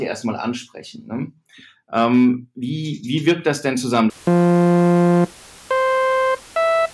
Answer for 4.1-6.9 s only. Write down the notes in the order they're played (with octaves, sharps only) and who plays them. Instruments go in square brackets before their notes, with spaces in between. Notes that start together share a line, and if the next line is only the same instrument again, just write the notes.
[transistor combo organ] F3
C5
E5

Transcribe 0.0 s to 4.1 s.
erstmal ansprechen. Ne? Ähm, wie, wie wirkt das denn zusammen,